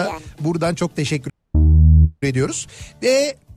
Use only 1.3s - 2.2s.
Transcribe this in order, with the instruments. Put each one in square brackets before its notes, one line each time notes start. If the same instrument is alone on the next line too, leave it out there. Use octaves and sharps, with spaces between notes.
[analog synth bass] D#2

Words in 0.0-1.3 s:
yani. buradan çok teşekkür